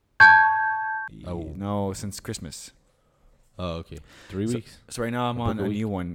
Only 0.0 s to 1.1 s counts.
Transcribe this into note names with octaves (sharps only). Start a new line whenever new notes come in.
A5 C#6 G6 G#6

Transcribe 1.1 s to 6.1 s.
Oh. No, since Christmas. Oh, okay. Three So- weeks. So right now I'm A on a a week? new one.